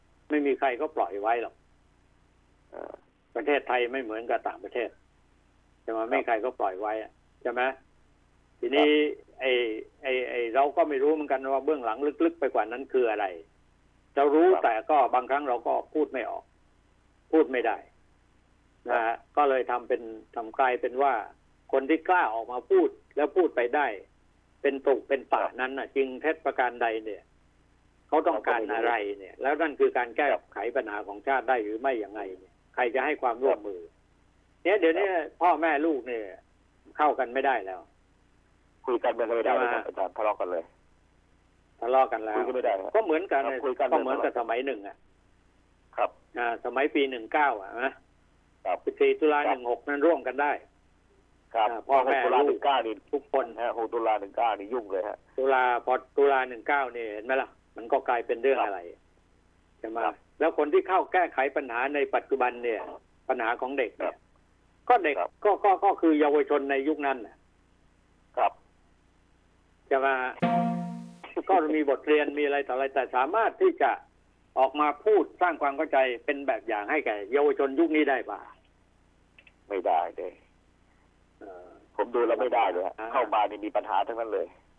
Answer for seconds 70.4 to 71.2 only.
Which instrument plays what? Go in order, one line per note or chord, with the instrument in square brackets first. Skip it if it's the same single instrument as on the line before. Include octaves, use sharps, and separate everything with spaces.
[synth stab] F3 A#3